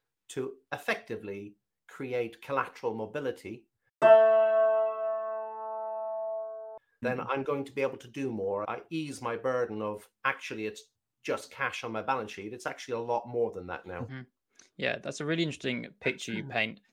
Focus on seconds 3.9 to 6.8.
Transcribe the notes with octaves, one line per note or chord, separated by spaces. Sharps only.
A3 E5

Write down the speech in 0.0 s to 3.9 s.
to effectively create collateral mobility,